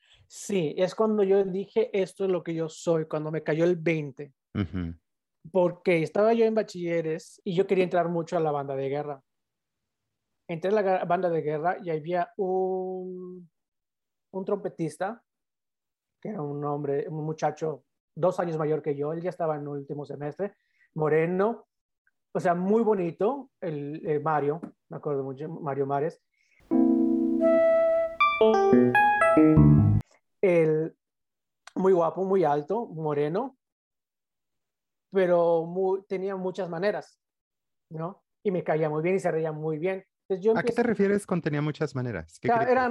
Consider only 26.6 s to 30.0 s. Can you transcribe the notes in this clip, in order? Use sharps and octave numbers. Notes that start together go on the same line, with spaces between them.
A#3 C4 E4
E5
D6
A3
G4
B2
G#5
E5
D#3
D2
G#1